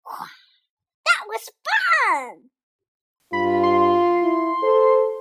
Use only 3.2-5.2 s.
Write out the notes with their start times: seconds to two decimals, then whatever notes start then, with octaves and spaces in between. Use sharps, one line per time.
3.33 G2 F4 B5
3.63 C6
4.23 E4
4.63 A4 C5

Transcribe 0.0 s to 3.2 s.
Was fun!